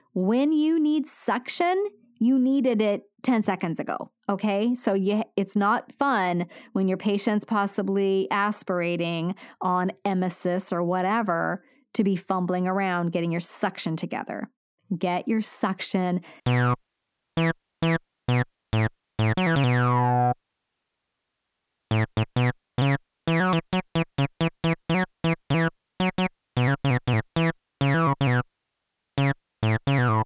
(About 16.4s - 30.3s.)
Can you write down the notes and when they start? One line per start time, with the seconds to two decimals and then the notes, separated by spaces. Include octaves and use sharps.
16.46 B2
17.37 E3
17.82 E3
18.28 B2
18.73 A2
19.19 A2
19.37 F#3
19.46 E3
19.56 C#3
19.64 B2
21.91 A2
22.17 A2
22.36 B2
22.78 B2
22.82 C#3
23.27 E3
23.40 F#3
23.53 E3
23.73 F#3
23.95 E3
24.18 C#3
24.41 E3
24.64 E3
24.89 E3
24.94 F#3
25.24 E3
25.50 C#3
25.54 E3
26.00 F#3
26.18 F#3
26.57 B2
26.67 C#3
26.84 C#3
26.90 B2
27.07 B2
27.13 A2
27.36 E3
27.81 C#3
27.94 E3
28.07 C#3
28.21 C#3
28.27 B2
29.18 C#3
29.63 A2
29.87 C#3
29.98 B2
30.08 A2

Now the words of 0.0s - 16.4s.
When you need suction, you needed it 10 seconds ago. Okay. So you, it's not fun when your patient's possibly aspirating on emesis or whatever to be fumbling around getting your suction together. Get your suction